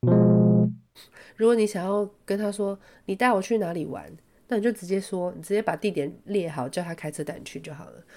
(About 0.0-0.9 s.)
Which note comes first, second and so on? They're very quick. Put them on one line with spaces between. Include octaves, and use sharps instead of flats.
B2 F3 G#3